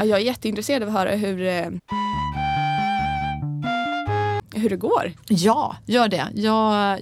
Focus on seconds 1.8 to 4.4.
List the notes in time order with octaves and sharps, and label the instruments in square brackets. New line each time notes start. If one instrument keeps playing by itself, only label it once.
[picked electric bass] G#3 [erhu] B5
[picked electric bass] D2
[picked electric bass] D2 [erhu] G5
[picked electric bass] D3
G#3
D2
D2
D3
[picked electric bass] B3 [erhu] F5
[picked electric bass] D4
[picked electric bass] G#2 [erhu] G#4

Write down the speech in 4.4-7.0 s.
hur det går. Ja, gör det. Jag,